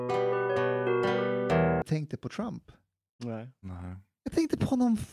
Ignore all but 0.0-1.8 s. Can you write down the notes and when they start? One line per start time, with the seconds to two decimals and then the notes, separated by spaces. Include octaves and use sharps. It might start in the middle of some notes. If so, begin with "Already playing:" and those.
Already playing: B2
0.09 G3 B3 G4
0.32 G4 B4
0.50 C#5
0.56 B2 G4 B4
0.87 F#4 A#4
1.03 G3 B3
1.18 G4 B4
1.49 E2 A#4 C#5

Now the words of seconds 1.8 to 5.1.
tänkte på Trump? Nej. No. Jag tänkte på honom